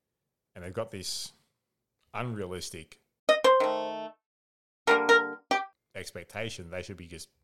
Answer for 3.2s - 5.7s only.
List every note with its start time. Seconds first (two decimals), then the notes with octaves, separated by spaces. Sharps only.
3.29 D#5
3.44 C5
3.60 D#3 A3
4.87 D3 G3 A#3 A#4
5.09 A#4
5.51 G4